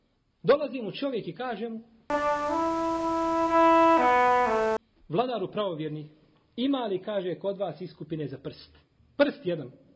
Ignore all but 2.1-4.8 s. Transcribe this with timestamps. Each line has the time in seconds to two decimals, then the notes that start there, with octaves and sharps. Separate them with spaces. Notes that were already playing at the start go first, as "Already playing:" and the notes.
Already playing: D4
2.49 E4
2.98 E4
3.49 E4
3.98 B3
4.47 A3